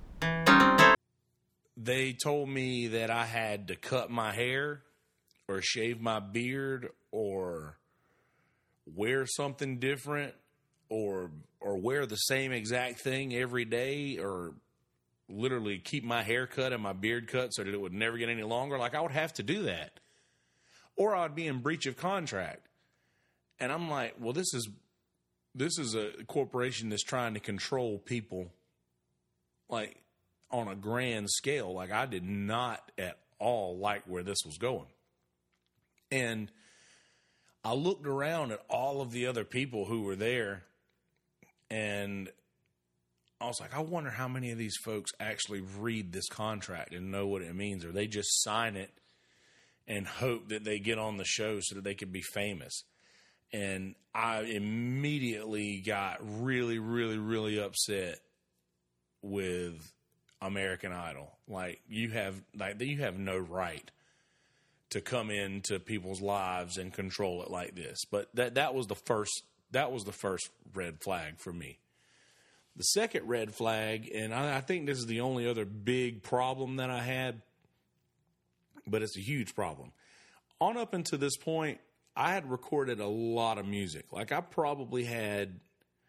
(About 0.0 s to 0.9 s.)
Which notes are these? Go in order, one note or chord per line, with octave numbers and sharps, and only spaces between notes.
E3
G3 C#4 D#4 F4
C4
D#4 E4 A4 C5 C#5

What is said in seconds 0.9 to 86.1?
they told me that I had to cut my hair or shave my beard or wear something different or or wear the same exact thing every day or literally keep my hair cut and my beard cut so that it would never get any longer like I would have to do that or I'd be in breach of contract and I'm like well this is this is a corporation that's trying to control people like on a grand scale. Like I did not at all like where this was going. And I looked around at all of the other people who were there and I was like, I wonder how many of these folks actually read this contract and know what it means, or they just sign it and hope that they get on the show so that they could be famous. And I immediately got really, really, really upset with American Idol. Like you have like you have no right to come into people's lives and control it like this. But that that was the first that was the first red flag for me. The second red flag, and I, I think this is the only other big problem that I had, but it's a huge problem. On up until this point, I had recorded a lot of music. Like I probably had